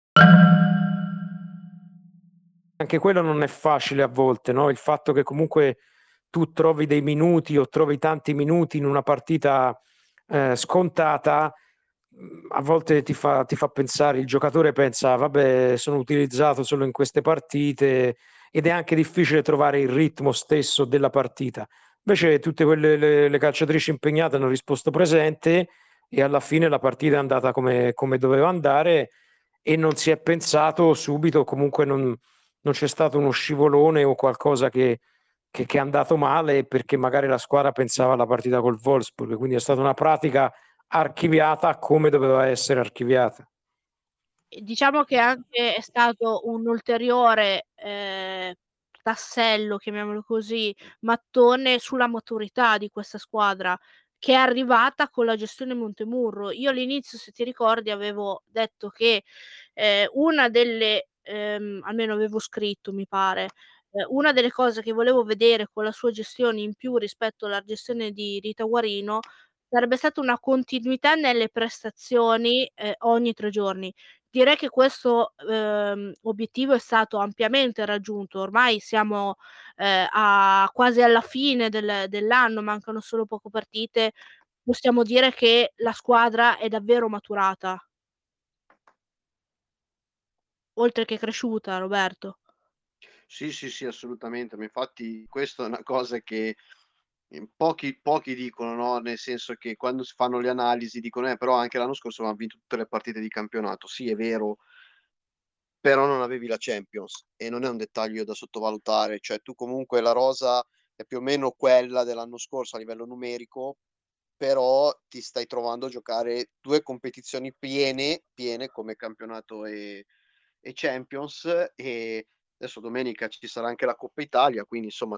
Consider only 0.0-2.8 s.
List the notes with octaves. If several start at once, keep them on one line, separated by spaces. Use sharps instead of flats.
E3 F3 G3